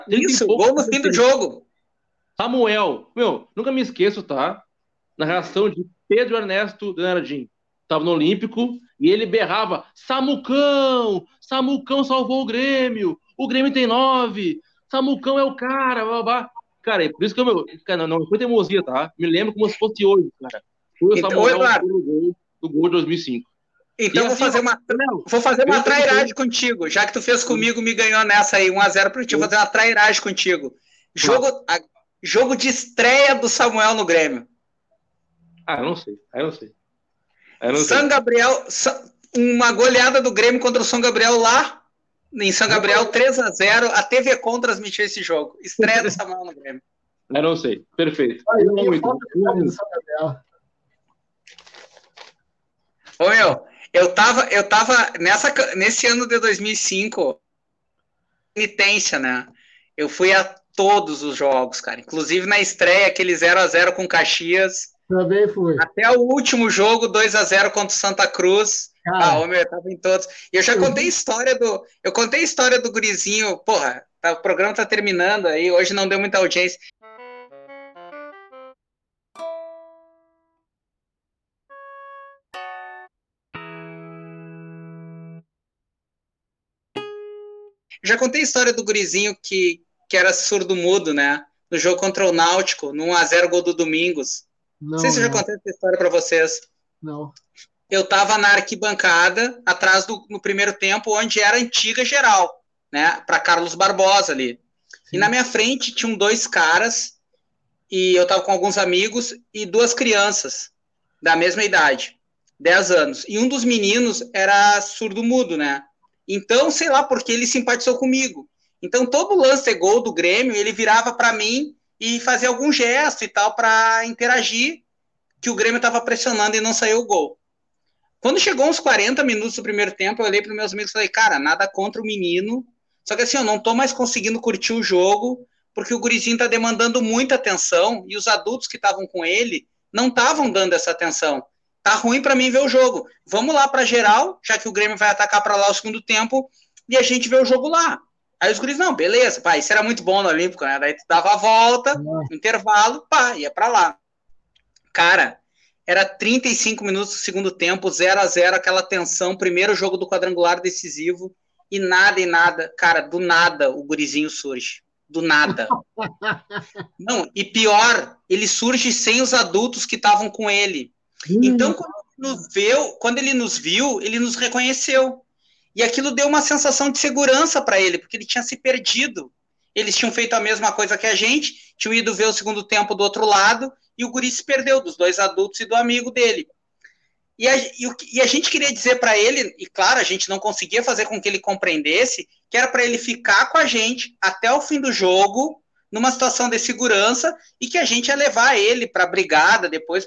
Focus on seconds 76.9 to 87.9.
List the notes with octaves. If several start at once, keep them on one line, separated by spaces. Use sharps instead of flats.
A3
B3
C#3
C#4
F3
D4
G4
C4
E4 D6
C#5
F#4 C#5 D#5 A5
E3 E4 G#4 A#5
G#4